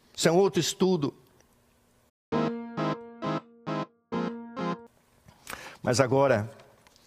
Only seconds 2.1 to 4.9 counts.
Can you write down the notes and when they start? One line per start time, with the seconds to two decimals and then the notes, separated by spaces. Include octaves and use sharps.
2.32 D#3 G#3 A#3 C4 E4
2.77 D#3 G#3 C4 E4
3.22 D#3 G#3 C4 E4
3.67 D#3 G#3 C4 E4
4.12 F3 G#3 A#3 C4
4.57 F3 G#3 C4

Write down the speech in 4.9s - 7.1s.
Mas agora,